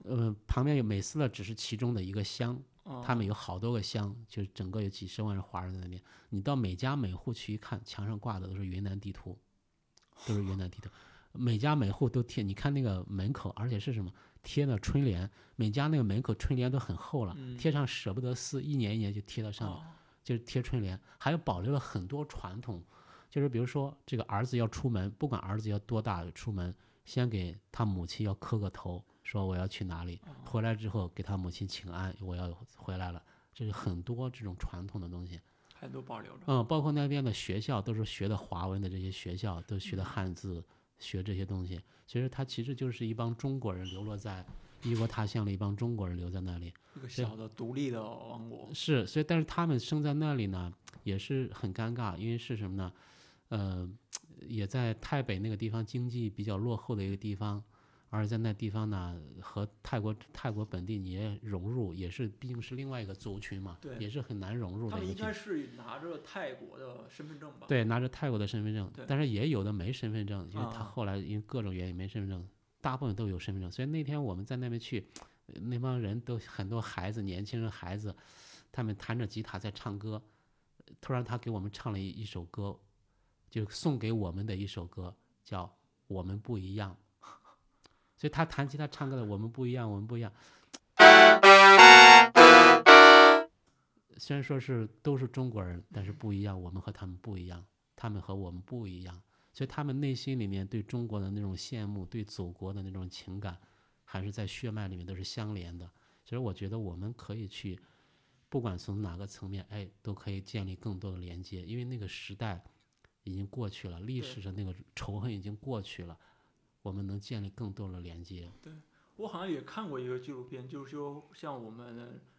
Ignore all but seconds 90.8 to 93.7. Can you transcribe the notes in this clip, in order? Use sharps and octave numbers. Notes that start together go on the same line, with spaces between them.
F#3 G3 A3 E4 F#5
G3
B2 A#3 F#4 F#5 A5 A#5
B2 E3 F3 A#3 B3
D4 E4 F#4 A#4 D5